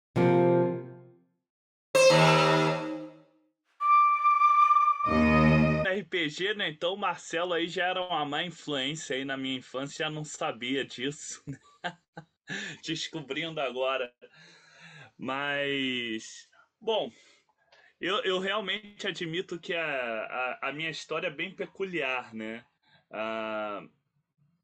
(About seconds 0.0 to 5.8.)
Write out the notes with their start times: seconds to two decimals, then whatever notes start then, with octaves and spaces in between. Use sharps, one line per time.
0.16 C3 F3 A#3
1.95 C5
2.10 D#2
3.81 D6
5.06 D#2 D#5